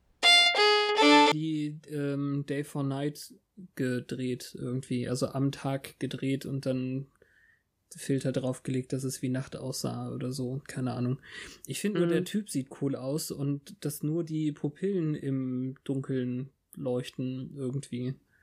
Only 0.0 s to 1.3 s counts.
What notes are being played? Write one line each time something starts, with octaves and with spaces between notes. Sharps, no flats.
F5
G#4
D4 A4